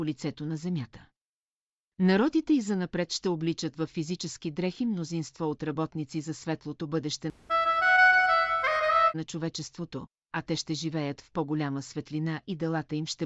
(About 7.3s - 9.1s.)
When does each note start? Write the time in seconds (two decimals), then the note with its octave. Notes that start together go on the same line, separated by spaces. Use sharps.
7.50 E5
7.66 E5
7.82 F#5
7.98 F#5
8.12 F#5
8.28 E5
8.64 C5
8.68 D#5
8.82 D#5
8.92 E5